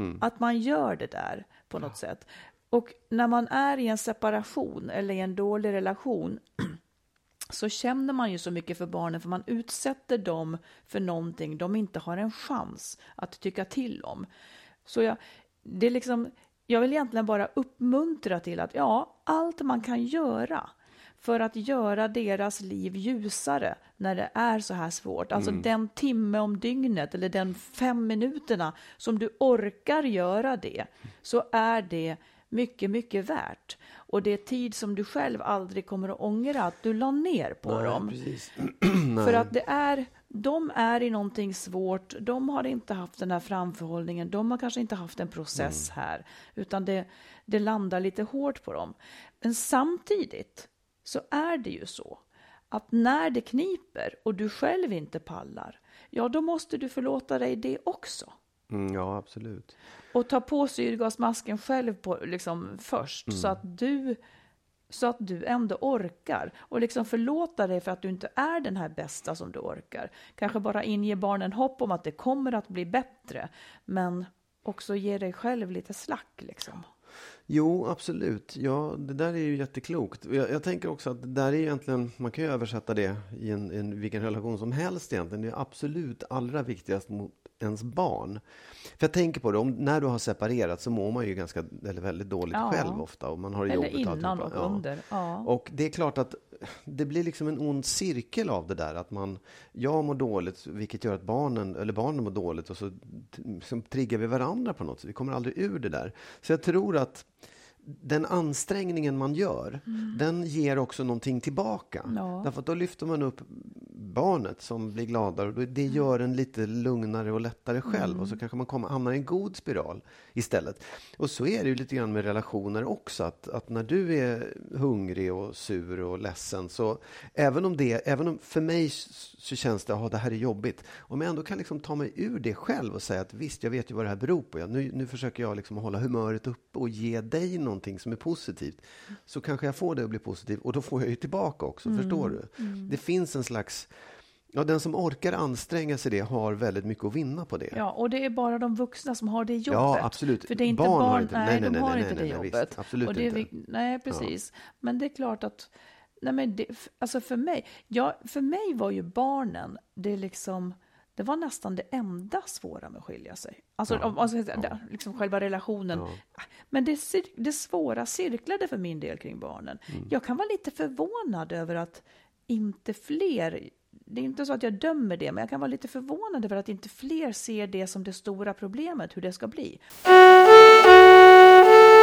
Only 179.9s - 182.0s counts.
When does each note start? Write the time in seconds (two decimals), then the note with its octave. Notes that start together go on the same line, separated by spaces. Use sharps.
180.08 F#4
180.48 A4
180.87 F#4
181.67 A4